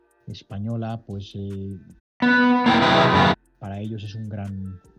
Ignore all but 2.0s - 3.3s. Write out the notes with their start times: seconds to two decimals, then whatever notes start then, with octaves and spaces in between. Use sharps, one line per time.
2.22 B3
2.66 A#3 E4 G5
2.81 C3 F#3 G#3 E4 B4
3.13 F#2 C#3 B3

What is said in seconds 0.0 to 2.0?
española, pues eh,